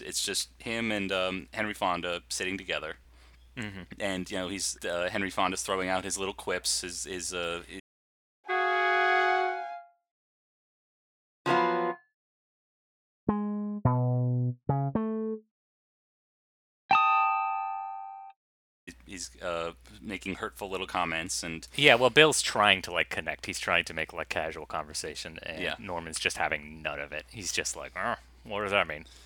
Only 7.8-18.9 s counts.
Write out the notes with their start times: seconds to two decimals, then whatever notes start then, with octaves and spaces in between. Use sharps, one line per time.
8.49 F#4 G#4 F5 F#5 G#5
11.46 F3 F#3 B3 F4
13.29 G#3
13.85 B2
14.69 C#3
14.95 A3
16.91 G5 A5 D#6